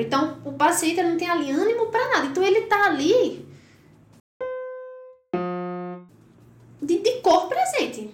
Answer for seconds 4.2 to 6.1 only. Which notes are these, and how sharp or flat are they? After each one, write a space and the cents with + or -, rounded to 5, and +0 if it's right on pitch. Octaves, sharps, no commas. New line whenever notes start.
C5 -40
F3 +35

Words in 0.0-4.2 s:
Então, o paciente não tem ali ânimo pra nada. Então, ele tá ali